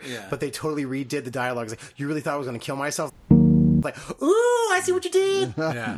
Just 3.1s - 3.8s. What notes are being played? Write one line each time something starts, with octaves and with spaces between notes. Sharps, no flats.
D#2 D#3 F#3 A#3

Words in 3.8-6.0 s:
Like, ooh, I see what you did. yeah.